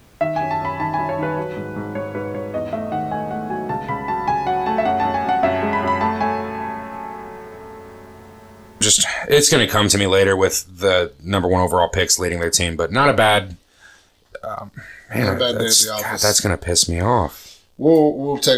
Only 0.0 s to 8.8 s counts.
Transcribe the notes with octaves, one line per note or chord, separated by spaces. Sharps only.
D#3 E5
F#2 G#5
A5
F#2 B5
D#3 A5
F#2 G#5
C#5
D#3 B4
F#3
G#2
G#2
G#2 C#5
G#2 B4
G#2 C#5
E2 D#5
A3 E5
D#3 F#5
A3 G#5
A3 F#5
F#3 G#5
C#2 A5
C#2 B5
F#3 A5
C#2 G#5
F#3 F#5
A3 A5
E5
F#2 F#5
A5
F#2
G#5
F#2 F#5
F#2 E5
G#3
B5
F#2
B5
A3 A5
A3 G#5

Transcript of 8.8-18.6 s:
just. It's gonna come to me later with the number one overall picks leading their team, but not a bad. Um, man, Not a bad day at that's, the God, that's gonna piss me off. we'll we'll take